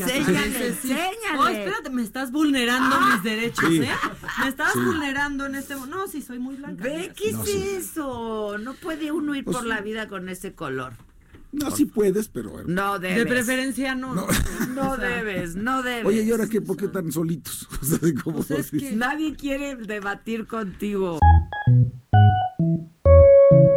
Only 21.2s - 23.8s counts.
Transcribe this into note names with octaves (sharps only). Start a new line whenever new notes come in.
E2 G#5
G#5
B2
G#2 F#5
E3
E2 C#5
C#3 E3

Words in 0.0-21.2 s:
Enséñale, sí. enséñale. Oh, espérate, me estás vulnerando mis derechos, Sí. ¿eh? Me estás Sí. vulnerando en este momento. No, sí, soy muy blanca. Ve. ¿qué No, es sí. eso? No puede uno ir Pues por sí. la vida con ese color. No, sí puedes, pero bueno. No debes. De preferencia no. No. No O sea, debes, no debes. Oye, ¿y ahora qué? ¿Por qué tan solitos? O sea, Pues es que- Nadie quiere debatir contigo.